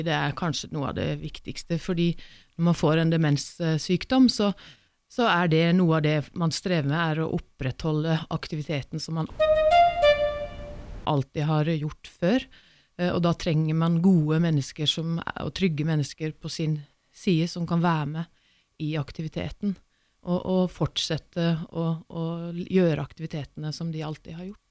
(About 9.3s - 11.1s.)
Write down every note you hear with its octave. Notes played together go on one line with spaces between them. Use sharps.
D#5
D#5
F5
D5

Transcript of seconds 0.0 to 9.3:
Det er kanskje noe av det viktigste. Fordi når man får en demenssykdom, så, så er det noe av det man strever med, er å opprettholde aktiviteten som man